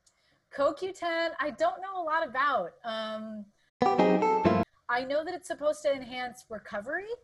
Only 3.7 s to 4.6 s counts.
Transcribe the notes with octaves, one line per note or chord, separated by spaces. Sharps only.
B3 G4
F#3 C4 D#4 G#4
A4
G2 F3 A3 A#3 E4 F4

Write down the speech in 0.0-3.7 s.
CoQ10, I don't know a lot about. Um,